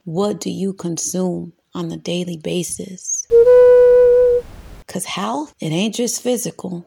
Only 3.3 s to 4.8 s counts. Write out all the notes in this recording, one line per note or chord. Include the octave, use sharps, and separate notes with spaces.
A#4
B4